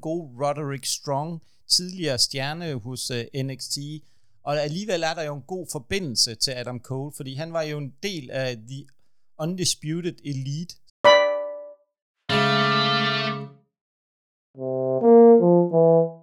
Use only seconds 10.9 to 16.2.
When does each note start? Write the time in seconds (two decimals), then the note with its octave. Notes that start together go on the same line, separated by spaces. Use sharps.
11.05 D5 B5
12.30 C#3 G#3 A3 F5 D6
14.57 C3
15.01 A#3
15.40 F3
15.72 E3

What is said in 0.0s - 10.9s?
gode Roderick Strong, tidligere stjerne hos uh, NXT. Og alligevel er der jo en god forbindelse til Adam Cole, fordi han var jo en del af The Undisputed Elite,